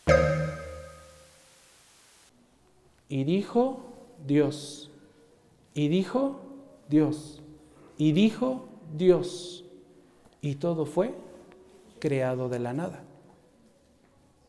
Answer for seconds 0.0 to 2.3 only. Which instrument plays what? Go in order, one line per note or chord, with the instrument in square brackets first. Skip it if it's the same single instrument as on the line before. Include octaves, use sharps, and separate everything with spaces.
[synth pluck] D#2 D#3 C5 C#5 D#6 G6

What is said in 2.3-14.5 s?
Y dijo Dios. Y dijo Dios. Y dijo Dios. Y todo fue creado de la nada.